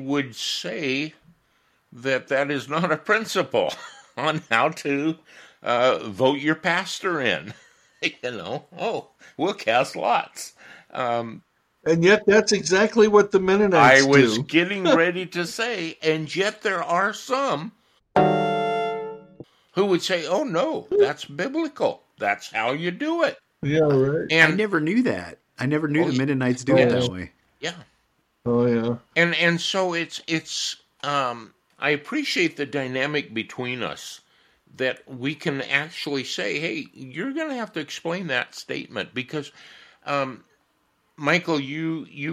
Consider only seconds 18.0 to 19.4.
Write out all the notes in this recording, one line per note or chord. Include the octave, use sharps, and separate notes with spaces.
D#3 F#3 G3 A4 F5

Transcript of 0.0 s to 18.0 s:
would say that that is not a principle on how to uh, vote your pastor in. you know, oh, we'll cast lots. Um, and yet, that's exactly what the Mennonites I was do. getting ready to say, and yet there are some